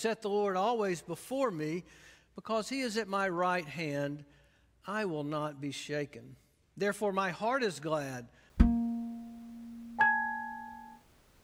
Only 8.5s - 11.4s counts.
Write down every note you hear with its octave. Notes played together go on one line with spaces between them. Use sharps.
A#3
G#5 A5 G#6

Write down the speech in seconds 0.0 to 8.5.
set the Lord always before me because he is at my right hand. I will not be shaken. Therefore, my heart is glad.